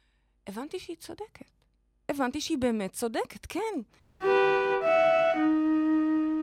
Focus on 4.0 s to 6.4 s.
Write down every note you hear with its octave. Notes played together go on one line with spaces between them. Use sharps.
G4 B4
E5 F#5
D#4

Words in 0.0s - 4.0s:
הבנתי שהיא צודקת. הבנתי שהיא באמת צודקת, כן.